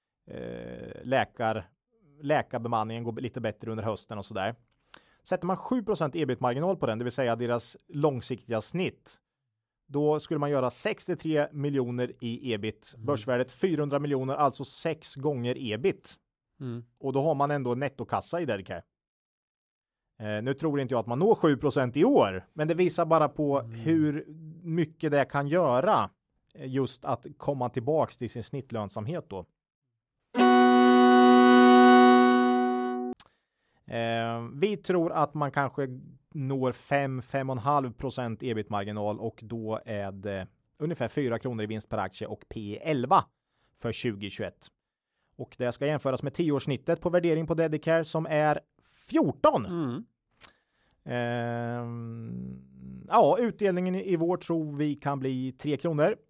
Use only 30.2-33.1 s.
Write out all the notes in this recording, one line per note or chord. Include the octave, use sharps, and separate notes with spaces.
B3 F#4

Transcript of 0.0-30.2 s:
Eh, läkar, läkarbemanningen går lite bättre under hösten och sådär. Sätter man 7% ebit-marginal på den, det vill säga deras långsiktiga snitt, då skulle man göra 63 miljoner i ebit. Mm. Börsvärdet 400 miljoner, alltså sex gånger ebit. Mm. Och då har man ändå nettokassa i Dedicare. Eh, nu tror inte jag att man når 7% i år, men det visar bara på hur mycket det kan göra eh, just att komma tillbaks till sin snittlönsamhet då.